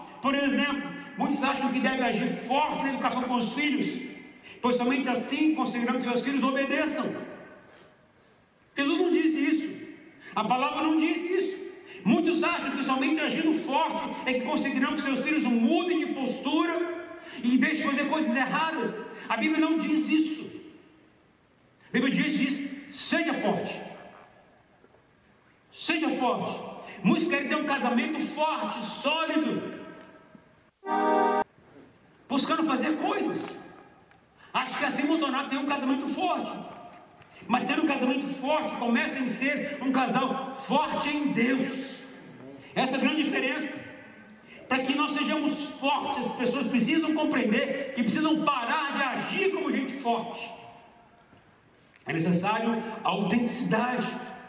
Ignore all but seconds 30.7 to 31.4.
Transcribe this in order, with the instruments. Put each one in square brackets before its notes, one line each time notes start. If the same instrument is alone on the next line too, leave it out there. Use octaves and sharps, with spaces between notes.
[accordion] G#3 B3 D#4 G4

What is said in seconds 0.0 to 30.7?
Por exemplo, muitos acham que deve agir forte na educação com os filhos, pois somente assim conseguirão que seus filhos obedeçam. Jesus não disse isso, a palavra não disse isso. Muitos acham que somente agindo forte é que conseguirão que seus filhos mudem de postura e deixem de fazer coisas erradas. A Bíblia não diz isso. A Bíblia diz, diz seja forte. Seja forte. Muitos querem ter um casamento forte, sólido,